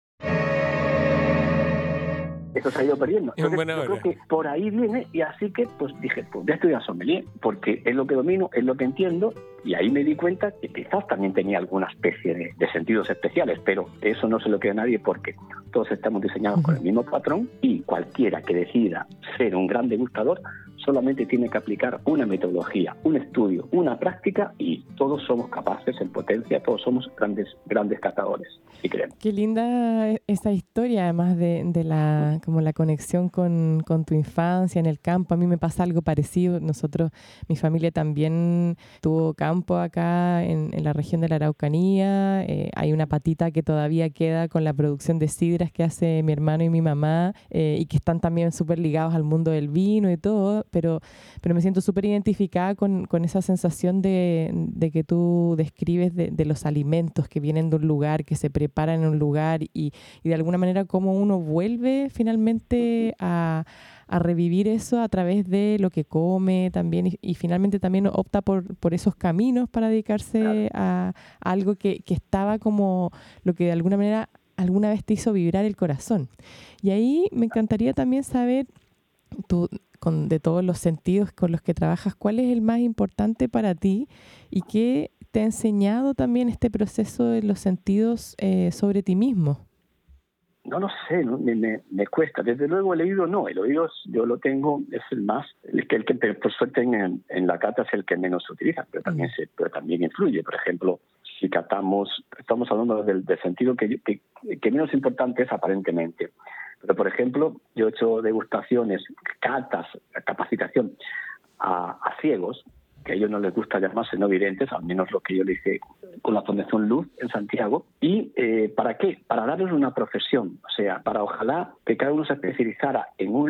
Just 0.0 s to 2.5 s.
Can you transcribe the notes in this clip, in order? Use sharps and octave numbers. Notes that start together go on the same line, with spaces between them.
E2 D3 A3 C#5 D#5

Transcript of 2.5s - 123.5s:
Eso se ha ido perdiendo. Entonces, yo creo que por ahí viene y así que pues dije, pues voy a estudiar sommelier, porque es lo que domino, es lo que entiendo, y ahí me di cuenta que quizás también tenía alguna especie de, de sentidos especiales, pero eso no se lo queda a nadie porque todos estamos diseñados con el mismo patrón y cualquiera que decida ser un gran degustador solamente tiene que aplicar una metodología, un estudio, una práctica y todos somos capaces en potencia, todos somos grandes, grandes catadores, si queremos. Qué linda esta historia, además de, la, como la conexión con, tu infancia en el campo. A mí me pasa algo parecido. Nosotros, mi familia también tuvo campo acá en, la región de la Araucanía. Eh, hay una patita que todavía queda con la producción de sidras que hace mi hermano y mi mamá eh, y que están también súper ligados al mundo del vino y todo pero, pero me siento súper identificada con, con, esa sensación de, de, que tú describes de, de, los alimentos que vienen de un lugar, que se preparan en un lugar y, y de alguna manera cómo uno vuelve finalmente a, a revivir eso a través de lo que come también y, finalmente también opta por, por, esos caminos para dedicarse a, a, algo que, que estaba como lo que de alguna manera alguna vez te hizo vibrar el corazón. Y ahí me encantaría también saber, tú de todos los sentidos con los que trabajas, ¿cuál es el más importante para ti y qué te ha enseñado también este proceso de los sentidos eh, sobre ti mismo? no lo sé, Me, me, cuesta. Desde luego el oído no, el oído yo lo tengo, es el más, el que, el que por suerte en, en la cata es el que menos se utiliza, pero también, se, pero también influye. Por ejemplo, si catamos, estamos hablando del, sentido que, que, menos importante es aparentemente. Pero, por ejemplo, yo he hecho degustaciones, catas, capacitación a, ciegos, que a ellos no les gusta llamarse no videntes, al menos lo que yo le hice con la Fundación Luz en Santiago. ¿Y eh, para qué? Para darles una profesión, o sea, para ojalá que cada uno se especializara en un